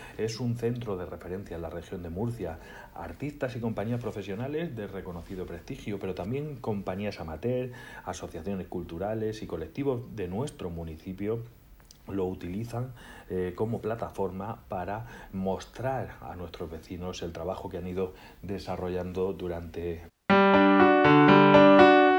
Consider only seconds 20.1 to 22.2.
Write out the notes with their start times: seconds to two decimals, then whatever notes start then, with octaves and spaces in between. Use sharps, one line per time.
20.30 G3
20.54 D4
20.80 F#4
21.04 D3
21.28 G3
21.54 D4
21.79 F#4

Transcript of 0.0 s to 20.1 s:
Es un centro de referencia en la región de Murcia. Artistas y compañías profesionales de reconocido prestigio, pero también compañías amateur, asociaciones culturales y colectivos de nuestro municipio lo utilizan eh, como plataforma para mostrar a nuestros vecinos el trabajo que han ido desarrollando durante